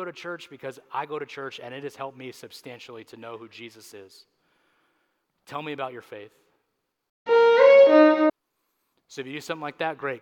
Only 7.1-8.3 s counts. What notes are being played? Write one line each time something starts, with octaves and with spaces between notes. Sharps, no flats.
A#4
C#5
D#4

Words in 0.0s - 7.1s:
to church because I go to church and it has helped me substantially to know who Jesus is." Tell me about your faith.